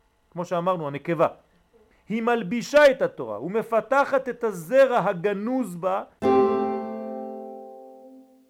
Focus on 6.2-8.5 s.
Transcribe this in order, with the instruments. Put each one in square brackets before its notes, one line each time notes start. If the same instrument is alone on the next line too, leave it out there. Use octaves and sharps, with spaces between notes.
[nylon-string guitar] A3 C4 G4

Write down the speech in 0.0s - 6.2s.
כמו שאמרנו, הנקבה. היא מלבישה את התורה ומפתחת את הזרע הגנוז בה